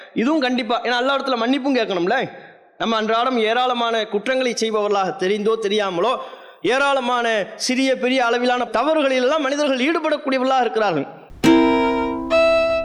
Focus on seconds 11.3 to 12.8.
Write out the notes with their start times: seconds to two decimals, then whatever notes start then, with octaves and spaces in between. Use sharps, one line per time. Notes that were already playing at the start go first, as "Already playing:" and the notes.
11.44 C4 E4 A#4
12.30 E5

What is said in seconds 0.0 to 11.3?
இதுவும் கண்டிப்பாக ஏன்னா அல்லாவிடத்துல மன்னிப்பும் கேட்கணும்ல? நம்ம அன்றாடம் ஏராளமான குற்றங்களை செய்பவர்களாக தெரிந்தோ தெரியாமலோ ஏராளமான சிறிய பெரிய அளவிலான தவறுகளிலெல்லாம் மனிதர்கள் ஈடுபடக்கூடியவர்களாக இருக்கிறார்கள்.